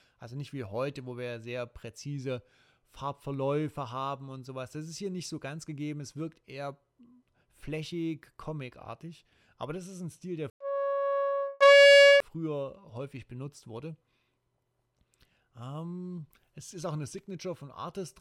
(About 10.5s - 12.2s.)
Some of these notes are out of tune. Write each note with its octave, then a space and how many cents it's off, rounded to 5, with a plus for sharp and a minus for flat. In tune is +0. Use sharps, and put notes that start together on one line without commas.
C#5 +10
C#5 +30